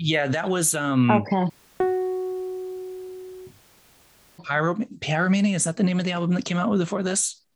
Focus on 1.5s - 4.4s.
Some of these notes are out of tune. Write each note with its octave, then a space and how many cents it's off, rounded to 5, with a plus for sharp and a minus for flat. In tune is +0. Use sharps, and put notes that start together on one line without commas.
F#4 +0